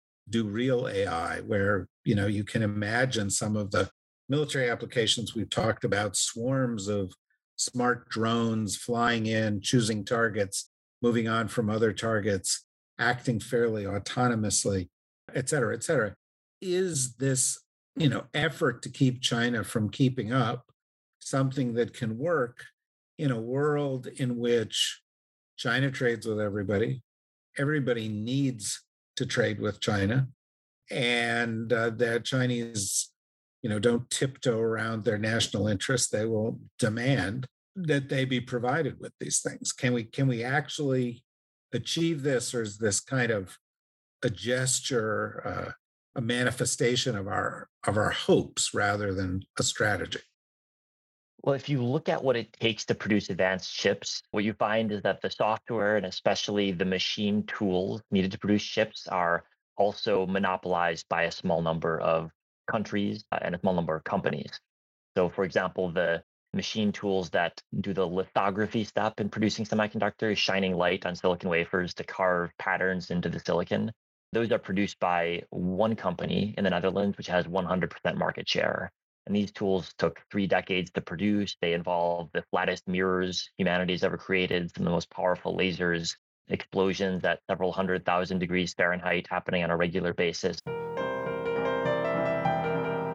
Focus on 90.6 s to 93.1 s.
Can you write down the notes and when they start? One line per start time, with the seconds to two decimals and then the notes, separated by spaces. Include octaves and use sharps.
90.66 E1 A#4
90.96 E2 C3 G3 C5
91.26 E1 A#4
91.46 A#4
91.56 E2 C3 G3 A#4
91.65 C5
91.85 E1 D5
92.05 E5
92.14 E2 C3 G3
92.25 E5
92.45 E1 G5
92.64 A#4
92.74 E2 C3 G3
92.84 A#4